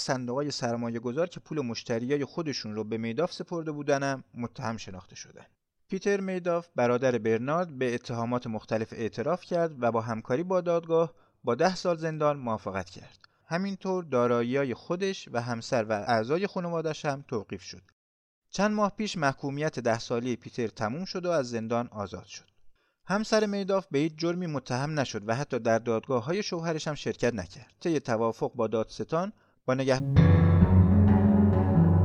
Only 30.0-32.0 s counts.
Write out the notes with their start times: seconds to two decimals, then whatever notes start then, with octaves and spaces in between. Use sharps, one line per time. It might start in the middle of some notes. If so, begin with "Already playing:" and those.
Already playing: C#3
30.16 F#2 E3
30.61 F#2 F#3
30.91 G#3
31.07 F#2
31.22 G#3
31.52 F#2 F#3
31.75 E3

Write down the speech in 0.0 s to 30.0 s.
صندوقهای سرمایه گذار که پول مشتریای خودشون رو به میداف سپرده بودن متهم شناخته شدن. پیتر میداف برادر برنارد به اتهامات مختلف اعتراف کرد و با همکاری با دادگاه با ده سال زندان موافقت کرد. همینطور دارایی‌های خودش و همسر و اعضای خانوادش هم توقیف شد. چند ماه پیش محکومیت ده سالی پیتر تموم شد و از زندان آزاد شد. همسر میداف به هیچ جرمی متهم نشد و حتی در دادگاه های شوهرش هم شرکت نکرد. طی توافق با دادستان با نگه